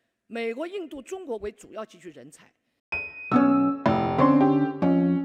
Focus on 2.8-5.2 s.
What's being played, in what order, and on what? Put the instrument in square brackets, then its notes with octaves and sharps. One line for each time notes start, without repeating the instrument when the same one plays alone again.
[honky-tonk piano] D#7
[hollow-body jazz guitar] B1 B3 C#4 [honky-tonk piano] E6
[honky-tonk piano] F1 [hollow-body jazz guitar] A2
[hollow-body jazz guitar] D3 C#4 C6 [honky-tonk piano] C4
[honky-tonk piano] G4
[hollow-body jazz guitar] F2 [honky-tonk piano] C#4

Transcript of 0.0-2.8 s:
美国、印度、中国为主要集聚人才。